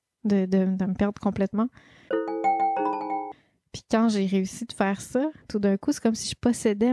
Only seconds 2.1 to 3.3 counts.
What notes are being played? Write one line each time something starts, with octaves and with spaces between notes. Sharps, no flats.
E4 A4 C5
G#5
G5
G5
D#4 G#4 C5 A#5
B5
A5
G#5
G5